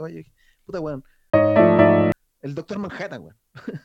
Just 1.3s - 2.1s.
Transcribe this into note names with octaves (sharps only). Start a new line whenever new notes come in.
G#2 C#5 D#5
F3 A3 D5 E5
G#2 D5 E5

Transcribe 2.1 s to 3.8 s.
el Doctor Manhattan, weón.